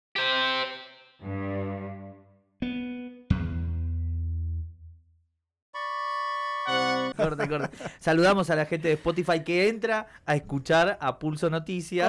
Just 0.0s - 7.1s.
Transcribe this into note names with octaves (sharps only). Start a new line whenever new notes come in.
G4 C5
G2
B3
E2
D5 B5 C#6
C2 C3 C5 F#5